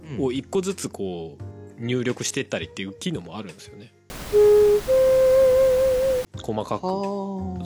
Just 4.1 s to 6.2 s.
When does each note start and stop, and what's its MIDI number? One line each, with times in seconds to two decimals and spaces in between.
4.33 4.76 68
4.88 6.20 72